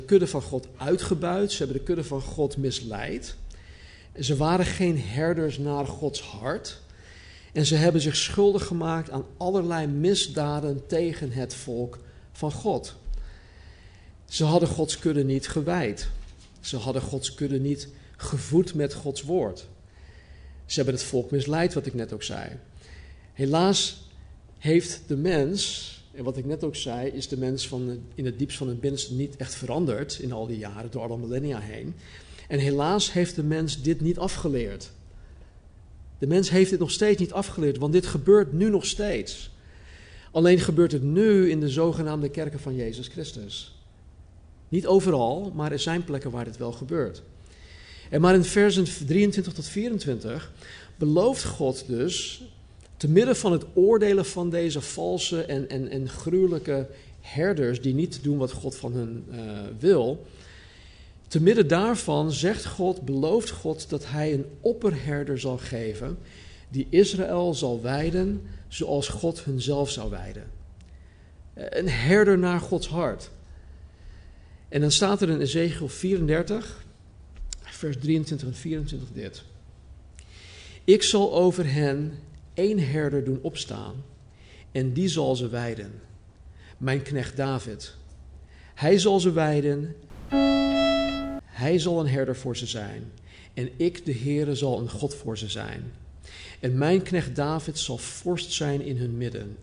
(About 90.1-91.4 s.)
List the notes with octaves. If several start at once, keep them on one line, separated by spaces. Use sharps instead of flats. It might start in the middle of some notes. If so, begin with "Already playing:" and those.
C#4 E5
E5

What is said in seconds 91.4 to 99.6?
hij zal een herder voor ze zijn. En ik, de Heere, zal een God voor ze zijn. En mijn knecht David zal vorst zijn in hun midden.